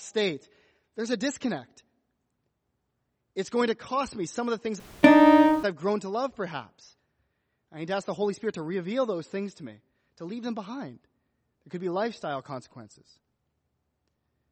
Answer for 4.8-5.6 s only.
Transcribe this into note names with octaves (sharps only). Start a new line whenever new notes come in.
D4 D#4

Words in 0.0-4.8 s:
state, there's a disconnect. It's going to cost me some of the things